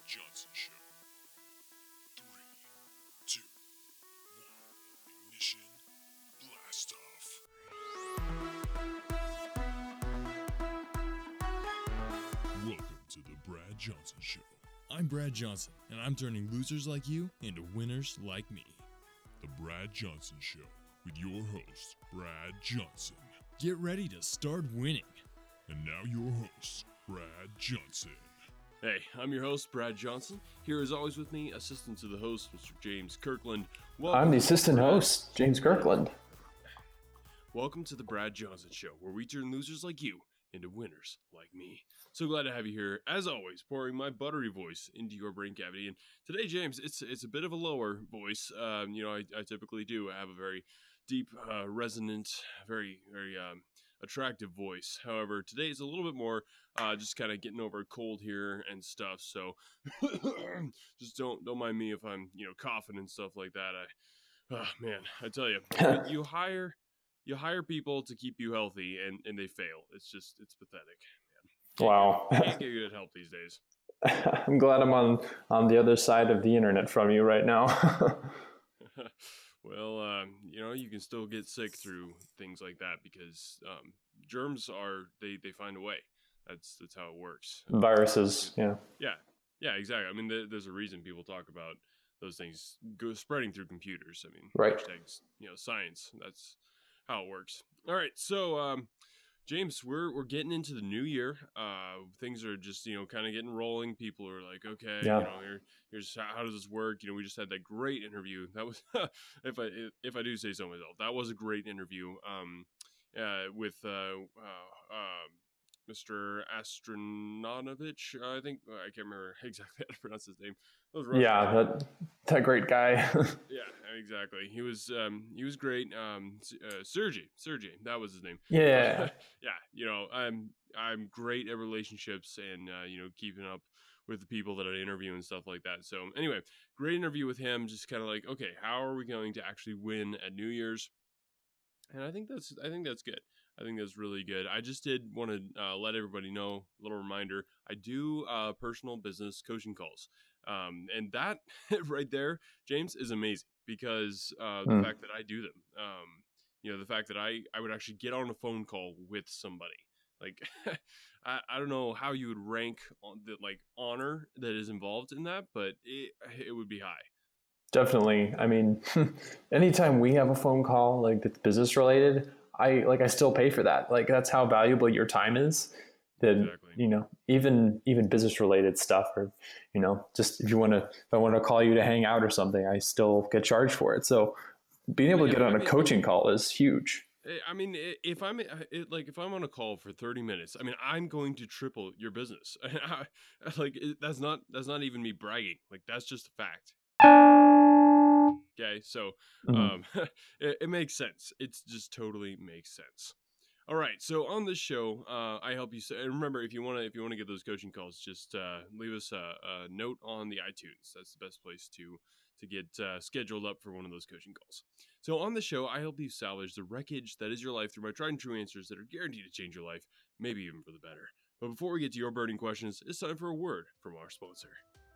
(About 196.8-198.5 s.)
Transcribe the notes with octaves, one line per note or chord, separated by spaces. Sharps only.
D4 G#5 A5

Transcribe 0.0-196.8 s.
Brad Johnson Show. Brad Johnson Show. I'm Brad Johnson, and I'm turning losers like you into winners like me. The Brad Johnson Show with your host, Brad Johnson. Get ready to start winning. And now your host, Brad Johnson. Hey, I'm your host, Brad Johnson. Here, as always, with me, assistant to the host, Mr. James Kirkland. Welcome I'm the assistant Brad- host, James Kirkland. Welcome to the Brad Johnson Show, where we turn losers like you into winners like me. So glad to have you here, as always, pouring my buttery voice into your brain cavity. And today, James, it's it's a bit of a lower voice. Um, you know, I, I typically do have a very deep, uh, resonant, very very um, attractive voice. However, today is a little bit more uh, just kind of getting over a cold here and stuff. So just don't don't mind me if I'm you know coughing and stuff like that. I oh, man, I tell you, you hire you hire people to keep you healthy and and they fail. It's just it's pathetic. Man. Wow. Can't get good help these days. I'm glad I'm on on the other side of the internet from you right now. well, um, you know, you can still get sick through things like that because um, germs are they they find a way. That's that's how it works. Viruses, yeah. Yeah, yeah, exactly. I mean, there, there's a reason people talk about those things go spreading through computers. I mean, Right. hashtags, you know, science. That's how it works. All right, so um, James, we're we're getting into the new year. Uh, things are just you know kind of getting rolling. People are like, okay, Yeah. you know, here, here's how, how does this work? You know, we just had that great interview. That was, if I if I do say so myself, that was a great interview. Um, uh, with uh, uh, Mr. Astronatovich, I think I can't remember exactly how to pronounce his name. Yeah, that that great guy. yeah, exactly. He was um, he was great. Um, uh, Sergey, Sergey, that was his name. yeah. yeah, you know, I'm I'm great at relationships and uh, you know keeping up with the people that I interview and stuff like that. So anyway, great interview with him. Just kind of like, okay, how are we going to actually win at New Year's? And I think that's I think that's good. I think that's really good. I just did want to uh, let everybody know, a little reminder, I do uh, personal business coaching calls. Um, and that right there, James, is amazing because uh, the Hmm. fact that I do them, um, you know, the fact that I, I would actually get on a phone call with somebody. Like, I, I don't know how you would rank on the like honor that is involved in that, but it, it would be high. Definitely. I mean, anytime we have a phone call like that's business related, I like I still pay for that. Like that's how valuable your time is. That Exactly. you know, even even business related stuff, or you know, just if you want to, if I want to call you to hang out or something, I still get charged for it. So being able to get on I a coaching call is huge. Eh, I mean, if I'm it, like if I'm on a call for 30 minutes, I mean, I'm going to triple your business. like it- that's not that's not even me bragging. Like that's just a fact.